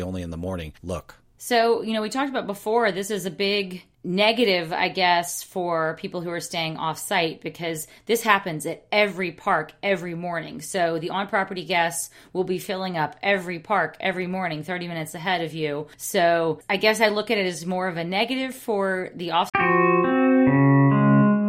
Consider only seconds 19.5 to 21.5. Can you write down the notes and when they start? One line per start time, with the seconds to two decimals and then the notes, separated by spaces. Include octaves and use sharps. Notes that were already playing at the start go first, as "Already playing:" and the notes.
19.55 G4
19.60 F3 F#4
20.04 C4
20.47 C#3
20.91 G#3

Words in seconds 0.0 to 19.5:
only in the morning, look? So, you know, we talked about before, this is a big negative, I guess, for people who are staying off site because this happens at every park every morning. So the on property guests will be filling up every park every morning, 30 minutes ahead of you. So I guess I look at it as more of a negative for the off